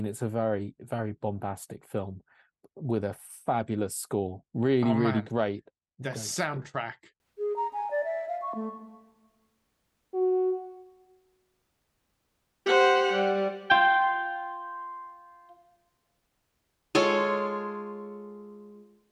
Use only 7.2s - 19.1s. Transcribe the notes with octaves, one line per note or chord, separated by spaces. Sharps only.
G#4
A#5
G#5
D5
E5
F5
C#6
A3
F#4
G4 C5 F#5
G3
F4 G5
G#3 F4 A4 C#5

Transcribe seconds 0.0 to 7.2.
it's a very very bombastic film with a fabulous score. Really Oh, really great The Great. soundtrack